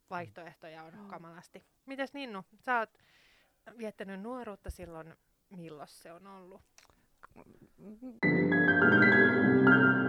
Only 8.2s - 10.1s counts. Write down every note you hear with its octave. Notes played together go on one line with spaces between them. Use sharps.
G1 G2 D3 F3 B6
G#6
G6
B1 B2 G#3 F6
G6
B6
G#6
C2 C3 G3
F6
G6